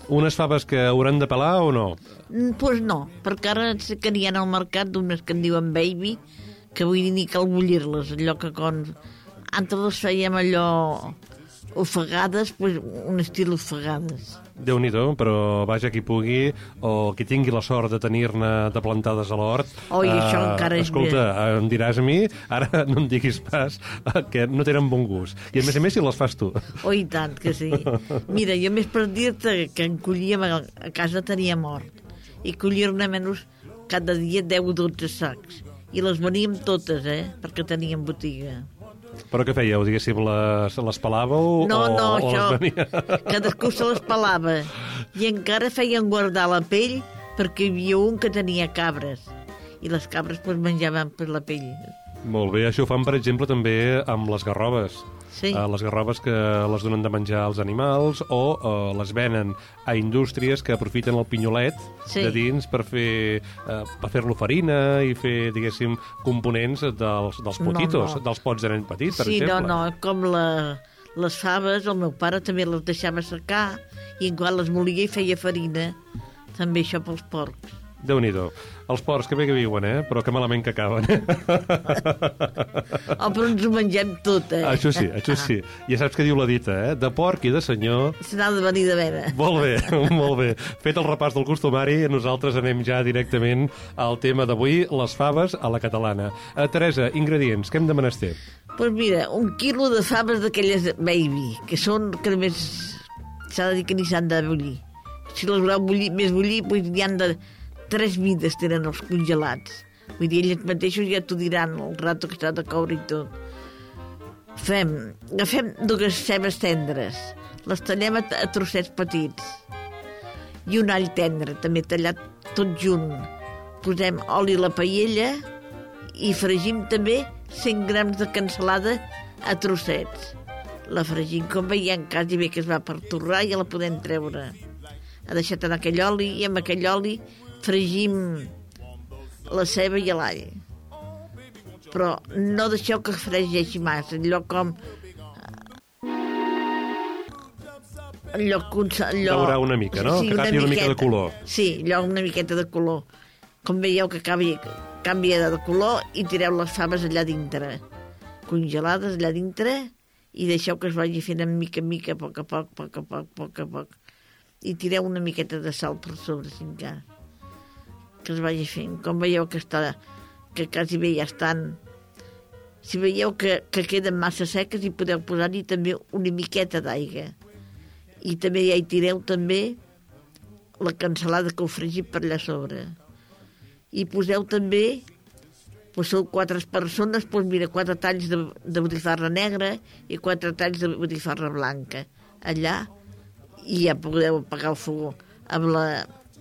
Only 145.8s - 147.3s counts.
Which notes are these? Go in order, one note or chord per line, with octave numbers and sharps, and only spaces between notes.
B3 D#4 F4 F#4 G#4 A#5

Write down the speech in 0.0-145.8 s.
Unes faves que hauran de pelar o no? Doncs pues no, perquè ara sé que n'hi ha al mercat d'unes que en diuen baby, que vull dir ni cal bullir-les, allò que quan... Antes les fèiem allò ofegades, pues, un estil ofegades. déu nhi però vaja qui pugui o qui tingui la sort de tenir-ne de plantades a l'hort Oi, això encara és escolta, eh, em diràs a mi ara no em diguis pas eh, que no tenen bon gust i a més a més si les fas tu Oh, i tant que sí. Mira, jo més per dir-te que en collíem, a a casa tenia mort, i collir-ne menys cada dia 10 o 12 sacs. I les veníem totes, eh?, perquè teníem botiga. però què fèieu, diguéssim, les, les pelàveu No, o, no, o això, les venia... cadascú se les pelava. I encara feien guardar la pell perquè hi havia un que tenia cabres. I les cabres pues, menjaven per la pell. Molt bé, això ho fan, per exemple, també amb les garrobes. Sí. Uh, les garrobes que les donen de menjar als animals o uh, les venen a indústries que aprofiten el pinyolet Sí. de dins per fer uh, per fer-lo farina i fer, diguéssim, components dels, dels No, potitos, no. dels pots de nen petit, per sí, exemple. no, no, com la, les faves, el meu pare també les deixava secar i quan les molia i feia farina. També això pels porcs. Déu nhi Els porcs que bé que viuen, eh? Però que malament que acaben. Oh, però ens ho mengem tot, eh? això sí, això sí. Ja saps què diu la dita, eh? De porc i de senyor Se n'ha de venir de veure. Molt bé, molt bé. Fet el repàs del costumari, nosaltres anem ja directament al tema d'avui, les faves a la catalana. Uh, Teresa, ingredients, què hem de menester? Doncs pues mira, un quilo de faves d'aquelles baby, que són que a més s'ha de dir que ni s'han de bullir. Si les voleu bullir, més bullir, doncs hi han de... Tres mides tenen els congelats. Vull dir, ells mateixos ja t'ho diran el rato que està de coure i tot. Fem, agafem dues cebes tendres, les tallem a, a trossets petits i un all tendre, també tallat tot junt. Posem oli a la paella i fregim també 100 grams de cansalada a trossets. La fregim com veiem, quasi bé que es va per torrar i ja la podem treure. Ha deixat en aquell oli i amb aquell oli fregim la ceba i l'all. Però no deixeu que fregeixi massa, allò com